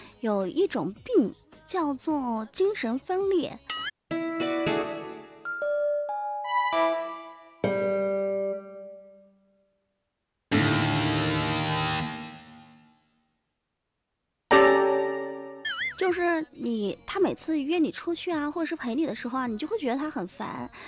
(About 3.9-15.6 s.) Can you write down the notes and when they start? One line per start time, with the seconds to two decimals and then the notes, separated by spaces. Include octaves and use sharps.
4.11 E4
4.40 F#4 B4 D5
4.66 A3 D4 F#4 G#4
5.45 F6
5.62 D5
6.09 G#5
6.44 B5
6.73 E4 D6
7.64 G3
10.52 D#2 A2 D3
14.51 C#4 G4 A4 D5 G5 A#5